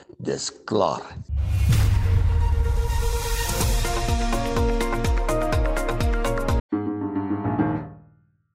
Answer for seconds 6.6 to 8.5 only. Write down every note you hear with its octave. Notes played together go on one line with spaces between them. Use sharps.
G#2
G#2
G2
G2
G#2
A#1 A#2
D#2 D#3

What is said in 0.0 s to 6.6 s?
Dis klaar.